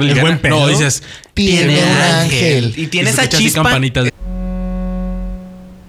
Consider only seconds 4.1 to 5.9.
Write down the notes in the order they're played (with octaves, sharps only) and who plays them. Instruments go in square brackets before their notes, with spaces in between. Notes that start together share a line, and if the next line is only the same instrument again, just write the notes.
[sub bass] F1 [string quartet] F#3